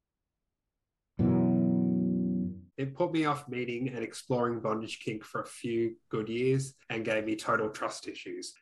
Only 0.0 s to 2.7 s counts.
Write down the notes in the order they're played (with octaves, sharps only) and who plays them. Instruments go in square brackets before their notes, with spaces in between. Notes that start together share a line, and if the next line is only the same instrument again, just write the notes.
[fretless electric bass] F#2 B2 E3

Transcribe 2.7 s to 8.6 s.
It put me off meeting and exploring bondage kink for a few good years and gave me total trust issues.